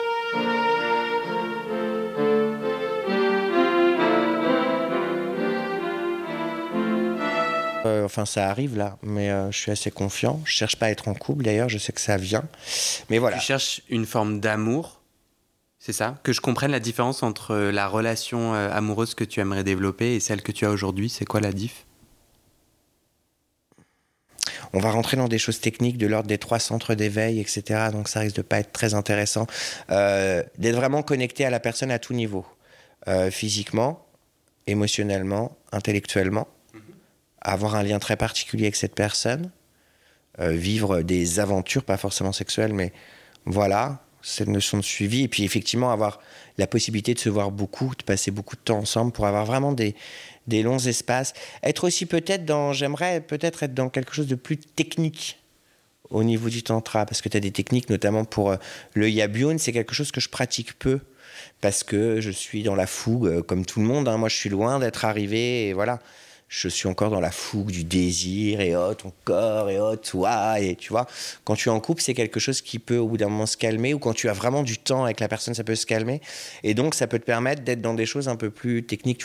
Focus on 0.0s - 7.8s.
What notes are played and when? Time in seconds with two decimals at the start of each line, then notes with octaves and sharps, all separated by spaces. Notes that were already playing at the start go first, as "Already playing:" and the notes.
Already playing: A#4
0.32 D3 F3 A#3 D4
0.78 F3 A#3 D4
1.23 D3 F3 A3 A#4
1.69 F3 A3 C4 A4
2.15 D3 A3 D4 A4
2.61 F3 C4 A4
3.06 G3 A#3 D4 G4
3.52 F3 C4 F4
3.97 D3 F3 A#3 D4 E4
4.43 E3 A3 C4 E4
4.89 E3 G3 C4 F4
5.35 F3 A#3 D4 G4
5.80 G3 D4 F4
6.26 E3 A#3 D4 E4
6.72 F3 A3 C4 F4
7.18 E3 A#3 D4 E5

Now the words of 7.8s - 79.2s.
euh, enfin, ça arrive là, mais euh, je suis assez confiant. Je cherche pas à être en couple d'ailleurs, je sais que ça vient. Mais voilà. Tu cherches une forme d'amour, c'est ça? Que je comprenne la différence entre la relation amoureuse que tu aimerais développer et celle que tu as aujourd'hui, c'est quoi la diff? On va rentrer dans des choses techniques de l'ordre des trois centres d'éveil, etc. Donc ça risque de pas être très intéressant. D'être vraiment connecté à la personne à tout niveau, physiquement, émotionnellement, intellectuellement, avoir un lien très particulier avec cette personne, euh, vivre des aventures, pas forcément sexuelles, mais voilà, cette notion de suivi. Et puis effectivement, avoir la possibilité de se voir beaucoup, de passer beaucoup de temps ensemble pour avoir vraiment des, des longs espaces. Être aussi peut-être dans, j'aimerais peut-être être dans quelque chose de plus technique au niveau du tantra, parce que tu as des techniques, notamment pour euh, le yabyun, c'est quelque chose que je pratique peu, parce que je suis dans la fougue, euh, comme tout le monde. hein. Moi, je suis loin d'être arrivé, et voilà. Je suis encore dans la fougue du désir, et oh, ton corps, et oh, toi, et tu vois. Quand tu es en couple, c'est quelque chose qui peut, au bout d'un moment, se calmer, ou quand tu as vraiment du temps avec la personne, ça peut se calmer. Et donc, ça peut te permettre d'être dans des choses un peu plus techniques, tu